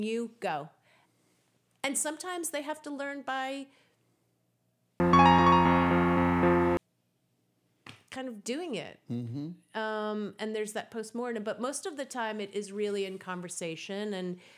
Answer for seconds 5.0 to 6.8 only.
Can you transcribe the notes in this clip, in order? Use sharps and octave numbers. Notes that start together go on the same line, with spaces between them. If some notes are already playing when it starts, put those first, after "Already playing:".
Already playing: F2 F3
F2 C#6
G#5
A#5
F3 A#5
C#6
A#5
F2
F3
F2
F3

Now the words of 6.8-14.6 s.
kind of doing it. Um, and there's that postmortem, but most of the time it is really in conversation and